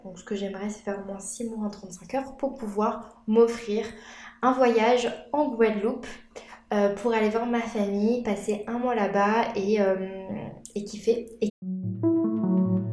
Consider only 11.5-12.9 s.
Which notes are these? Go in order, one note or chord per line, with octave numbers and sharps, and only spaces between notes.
F#3
A2
E4
A3
F#3
A2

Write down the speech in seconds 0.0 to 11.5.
donc ce que j'aimerais c'est faire au moins 6 mois en 35 heures pour pouvoir m'offrir un voyage en Guadeloupe euh, pour aller voir ma famille, passer un mois là-bas et, euh, et kiffer,